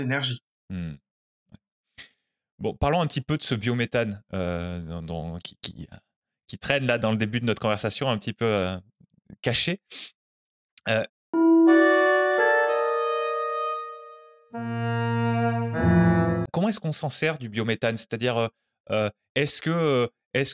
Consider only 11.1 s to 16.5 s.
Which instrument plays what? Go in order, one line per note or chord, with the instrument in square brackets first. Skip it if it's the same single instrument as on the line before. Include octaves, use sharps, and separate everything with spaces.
[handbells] E4
[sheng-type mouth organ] F#4 D5 [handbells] F#5
[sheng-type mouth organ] A4 [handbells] A#4 D5 G#6
[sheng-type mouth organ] D#5
[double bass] A#2 [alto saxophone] A#3
[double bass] F2 A2 [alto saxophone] E3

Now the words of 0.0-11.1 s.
énergie. Hmm. Bon, parlons un petit peu de ce biométhane euh, dont, qui, traîne là dans le début de notre conversation, un petit peu euh, caché. Euh,